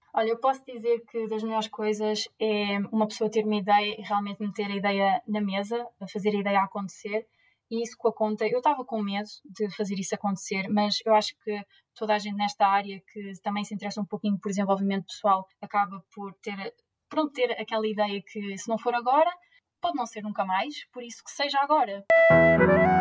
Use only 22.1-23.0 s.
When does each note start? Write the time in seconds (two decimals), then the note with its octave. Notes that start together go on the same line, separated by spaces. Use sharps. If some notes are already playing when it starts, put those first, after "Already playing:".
Already playing: E5
22.30 E2
22.58 F#2 B4
22.67 D5
22.77 E5
22.85 F#5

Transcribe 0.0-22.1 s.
Olha, eu posso dizer que das melhores coisas é uma pessoa ter uma ideia e realmente meter a ideia na mesa, fazer a ideia acontecer. E isso com a conta, eu estava com medo de fazer isso acontecer, mas eu acho que toda a gente nesta área que também se interessa um pouquinho por desenvolvimento pessoal acaba por ter, pronto, ter aquela ideia que se não for agora, pode não ser nunca mais, por isso que seja agora,